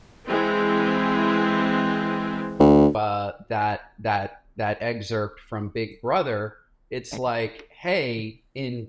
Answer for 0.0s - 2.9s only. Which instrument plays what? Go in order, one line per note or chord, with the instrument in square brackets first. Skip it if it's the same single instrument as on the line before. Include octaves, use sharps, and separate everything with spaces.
[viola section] E3 G#3 C4
[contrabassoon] D2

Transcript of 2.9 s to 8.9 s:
uh, that that that excerpt from Big Brother, it's like, hey, in